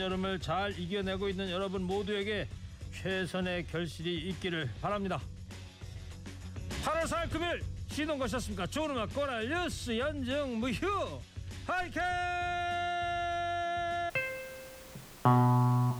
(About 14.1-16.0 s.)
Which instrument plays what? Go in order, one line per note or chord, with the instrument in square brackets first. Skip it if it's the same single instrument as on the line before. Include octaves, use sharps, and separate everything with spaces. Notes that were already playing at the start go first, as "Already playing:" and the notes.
[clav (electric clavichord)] C5
B2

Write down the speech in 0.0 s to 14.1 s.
여름을 잘 이겨내고 있는 여러분 모두에게 최선의 결실이 있기를 바랍니다. 8월 4일 금요일 시동 거셨습니까? 좋은 음악 꼬랄 뉴스 연정 무휴 하이캔